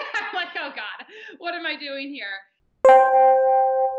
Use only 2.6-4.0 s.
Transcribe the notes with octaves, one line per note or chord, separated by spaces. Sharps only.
C5 G5